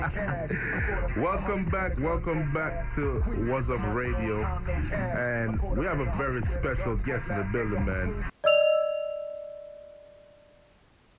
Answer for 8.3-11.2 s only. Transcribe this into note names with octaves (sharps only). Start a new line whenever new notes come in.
D5 D#5 E6 F7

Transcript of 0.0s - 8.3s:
Welcome back, welcome back to What's Up Radio. And we have a very special guest in the building, man.